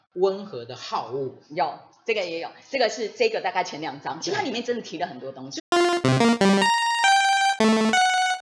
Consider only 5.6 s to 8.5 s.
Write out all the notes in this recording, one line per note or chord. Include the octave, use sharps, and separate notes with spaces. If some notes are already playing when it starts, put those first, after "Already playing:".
F4
C3
A#3
G3
A#5
G5
A3
F#5